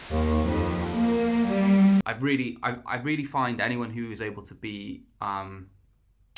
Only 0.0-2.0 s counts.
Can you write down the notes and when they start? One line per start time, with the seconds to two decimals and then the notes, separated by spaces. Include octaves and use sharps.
0.11 D#2
0.44 F2
0.94 A#3
1.47 G3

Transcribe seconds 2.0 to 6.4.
I've really, I, I really find anyone who is able to be um,